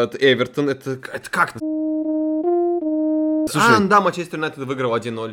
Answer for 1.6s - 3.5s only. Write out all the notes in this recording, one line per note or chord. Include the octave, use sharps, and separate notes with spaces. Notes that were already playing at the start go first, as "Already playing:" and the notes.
Already playing: D#4
D#4
F4
D#4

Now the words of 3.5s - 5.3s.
Слушай. а, да, Манчестер Юнайтед выиграл 1-0.